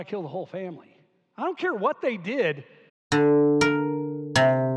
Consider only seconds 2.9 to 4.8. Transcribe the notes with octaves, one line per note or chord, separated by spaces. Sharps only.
D3
A#4
C3